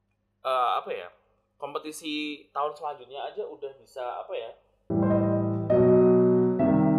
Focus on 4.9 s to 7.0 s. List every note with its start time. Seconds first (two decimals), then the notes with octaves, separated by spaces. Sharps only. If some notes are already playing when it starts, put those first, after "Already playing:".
Already playing: A2 E3 G3
5.03 C5
5.10 D#5
5.70 B2 F#3 D#5
6.59 C3 D#3 G3 E5